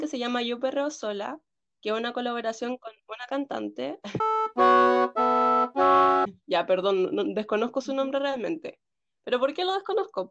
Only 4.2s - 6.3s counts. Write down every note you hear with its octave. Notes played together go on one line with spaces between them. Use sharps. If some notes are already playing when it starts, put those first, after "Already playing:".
Already playing: A4
B3 F#4 C#5 F#5
B3 A4 E5
C#4 F#4 C#5 E5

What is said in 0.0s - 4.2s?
que se llama Yo Perreo Sola, que es una colaboración con una cantante,